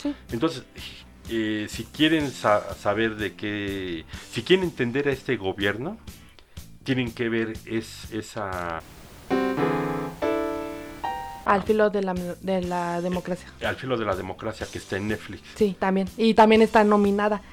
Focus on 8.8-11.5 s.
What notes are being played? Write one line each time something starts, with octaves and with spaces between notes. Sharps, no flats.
G3 C4 F#4
D3 E3 C4 G#4
D4 E4 A4
G5 A#5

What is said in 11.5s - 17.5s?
al filo de la, de la democracia. al filo de la democracia que está en Netflix. Sí, también. Y también está nominada.